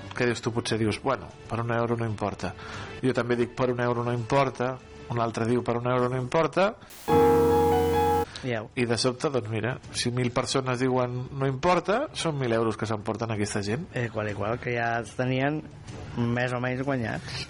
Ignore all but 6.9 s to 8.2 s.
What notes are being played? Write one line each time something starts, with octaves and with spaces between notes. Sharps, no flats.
F2 D#3 A#3 G#5
G#5
F#5
G#5